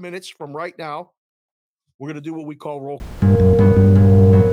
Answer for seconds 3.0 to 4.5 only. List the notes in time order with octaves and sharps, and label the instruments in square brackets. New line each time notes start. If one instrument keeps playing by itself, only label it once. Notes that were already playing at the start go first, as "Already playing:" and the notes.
[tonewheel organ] G2 [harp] A#2
[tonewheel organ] F#2
[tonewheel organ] G2 [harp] F#3 B3
[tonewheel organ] G2
[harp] A#2
F#3 B3